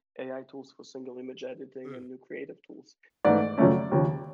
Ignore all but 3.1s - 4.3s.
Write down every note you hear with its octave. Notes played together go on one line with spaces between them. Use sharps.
G#2 E3 A3 D5
F#2 C#3 F3 A3 C#4
D#2 C#3 F3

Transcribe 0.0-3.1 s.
AI tools for single image editing mm. and new creative tools.